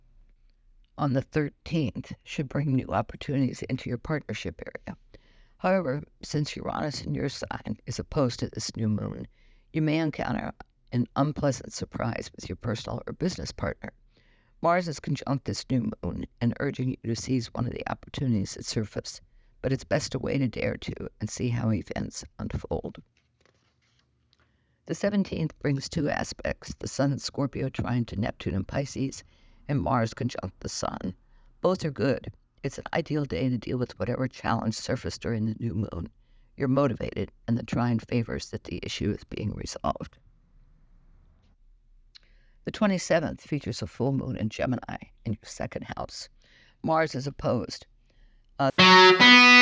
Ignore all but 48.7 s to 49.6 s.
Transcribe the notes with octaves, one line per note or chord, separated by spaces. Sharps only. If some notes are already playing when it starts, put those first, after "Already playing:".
F#3
B3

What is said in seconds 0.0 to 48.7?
on the 13th should bring new opportunities into your partnership area. However, since Uranus in your sign is opposed to this new moon, you may encounter an unpleasant surprise with your personal or business partner. Mars is conjunct this new moon and urging you to seize one of the opportunities that surface, but it's best to wait a day or two and see how events unfold. The 17th brings two aspects the Sun in Scorpio trine to Neptune and Pisces, and Mars conjunct the Sun. Both are good. It's an ideal day to deal with whatever challenge surfaced during the new moon. You're motivated, and the trine favors that the issue is being resolved. The 27th features a full moon in Gemini in your second house. Mars is opposed. Uh,